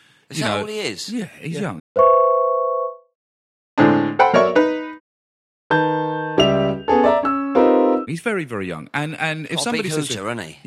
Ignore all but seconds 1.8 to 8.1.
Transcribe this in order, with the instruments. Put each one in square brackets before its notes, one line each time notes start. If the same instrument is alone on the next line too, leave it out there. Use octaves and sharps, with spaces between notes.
[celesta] B4 C5 E5 C#6
[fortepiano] A2 D3 G#3 C4 D4
A4 C5 F#5 G5 B5
F#3 A#4 C#5 D5 E5 C#6
D#4 B4
[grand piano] D#3 B4 A5 G6
C#2 G3 G4 E5 F7
B3 C#4 G#4 A4
D5 E5 A#5
C#4 E6
C4 D#4 F4 G4 A#4 B4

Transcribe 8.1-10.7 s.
He's very, very young. And and if Got a somebody big says, to- hooter, hasn't he?